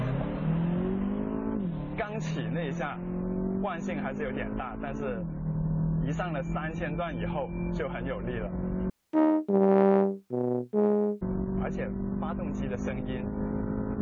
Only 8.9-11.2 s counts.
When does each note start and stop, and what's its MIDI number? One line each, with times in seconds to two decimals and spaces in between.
9.14 9.38 63
9.49 10.14 55
10.31 10.60 47
10.73 11.11 56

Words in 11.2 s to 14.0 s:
而且发动机的声音